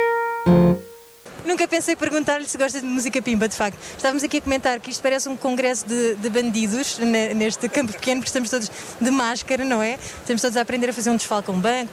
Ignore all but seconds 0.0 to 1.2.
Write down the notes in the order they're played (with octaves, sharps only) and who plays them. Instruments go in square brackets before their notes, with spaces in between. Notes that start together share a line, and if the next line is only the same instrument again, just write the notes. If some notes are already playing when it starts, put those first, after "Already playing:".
Already playing: [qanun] A#4
[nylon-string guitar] D2 C#3 F3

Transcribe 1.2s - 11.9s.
Nunca pensei perguntar-lhe se gosta de música pimba, de facto. Estávamos aqui a comentar que isto parece um congresso de, de bandidos ne- neste campo pequeno, porque estamos todos de máscara, não é? Estamos todos a aprender a fazer um desfalque a um banco.